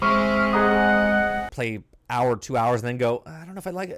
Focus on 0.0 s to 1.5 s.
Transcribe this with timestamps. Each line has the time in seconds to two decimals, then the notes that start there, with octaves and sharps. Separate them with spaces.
0.02 G#3 C4 E5 C#6 F6
0.53 G#4 D#5 F#5 A#5 D#6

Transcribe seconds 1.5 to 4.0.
play hour, two hours, and then go, I don't know if I like it.